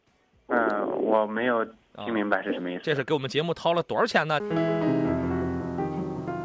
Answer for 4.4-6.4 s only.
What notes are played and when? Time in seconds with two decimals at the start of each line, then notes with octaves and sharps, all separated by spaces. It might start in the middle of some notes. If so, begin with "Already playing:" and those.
Already playing: G#3
4.50 E3
4.56 E4
4.68 G#3
4.81 D#4
4.87 C3
5.05 F2 E4
5.23 F2
5.30 F#4
5.41 F2
5.60 F2
5.78 D#3 G4
5.97 F#3
6.16 C3
6.27 F4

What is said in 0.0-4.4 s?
嗯，我没有啊听明白是什么意思。这是给我们节目掏了多少钱呢？